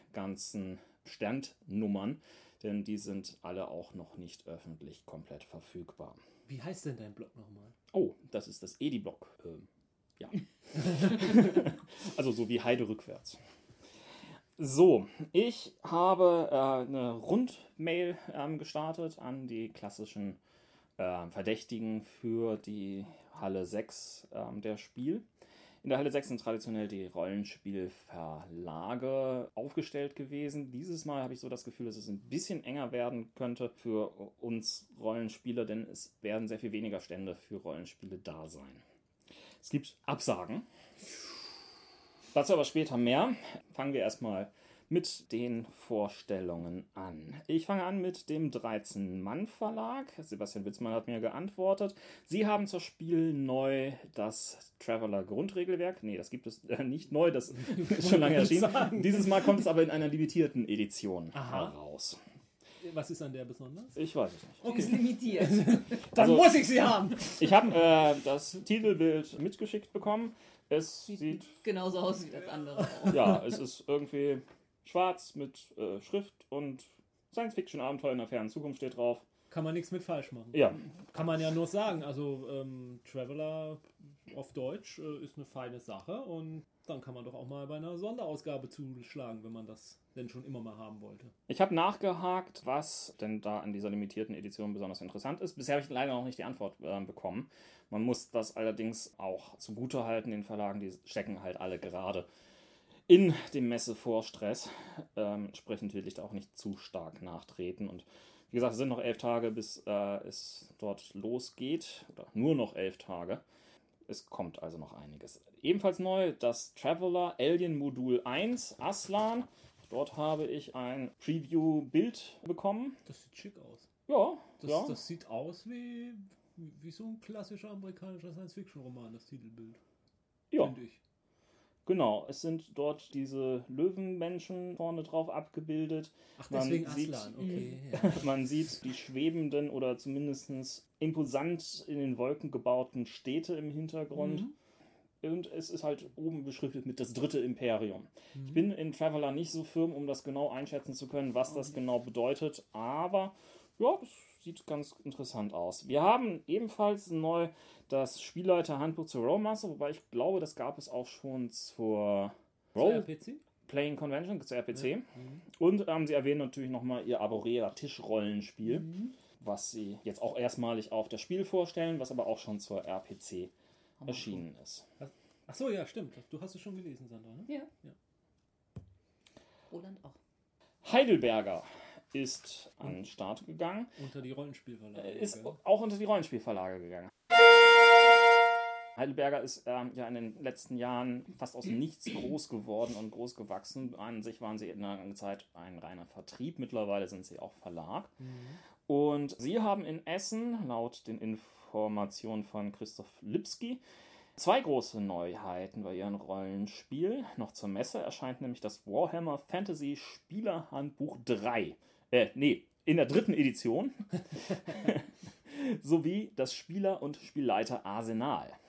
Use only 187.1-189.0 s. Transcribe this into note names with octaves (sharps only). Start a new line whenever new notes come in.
A#4 F5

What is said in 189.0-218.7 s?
Heidelberger ist ähm, ja in den letzten Jahren fast aus Nichts groß geworden und groß gewachsen. An sich waren sie in einer langen Zeit ein reiner Vertrieb. Mittlerweile sind sie auch Verlag. Und sie haben in Essen, laut den Informationen von Christoph Lipski, zwei große Neuheiten bei ihrem Rollenspiel. Noch zur Messe erscheint nämlich das Warhammer Fantasy Spielerhandbuch 3. Äh, nee, in der dritten Edition sowie das Spieler- und Spielleiter Arsenal.